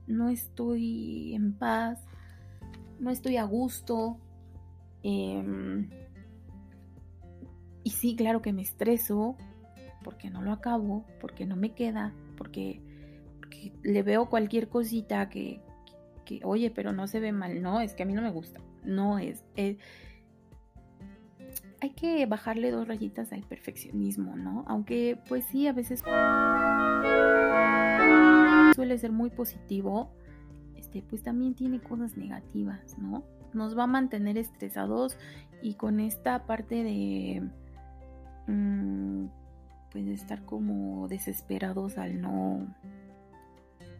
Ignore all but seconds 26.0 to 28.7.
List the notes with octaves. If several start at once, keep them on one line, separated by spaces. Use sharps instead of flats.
E3 A3 C#4 D#5
D5
E3 A3 C#4 E5
D#5
E3 A3 C#4 C#5
B4
A#4
E3 A3 C#4
F#3 B3 D#4 A4
F#4
F#4
F#4
F#3 B3 D#4 F4